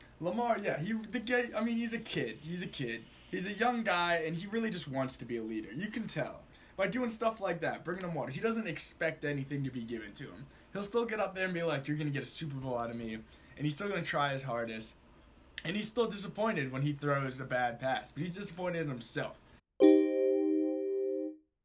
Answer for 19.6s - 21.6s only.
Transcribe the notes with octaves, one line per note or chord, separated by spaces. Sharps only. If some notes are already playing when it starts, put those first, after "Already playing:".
D#4 G4 C5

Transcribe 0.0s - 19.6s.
Lamar, yeah, he the guy. I mean, he's a kid. He's a kid. He's a young guy, and he really just wants to be a leader. You can tell by doing stuff like that, bringing him water. He doesn't expect anything to be given to him. He'll still get up there and be like, "You're gonna get a Super Bowl out of me," and he's still gonna try his hardest. And he's still disappointed when he throws a bad pass, but he's disappointed in himself.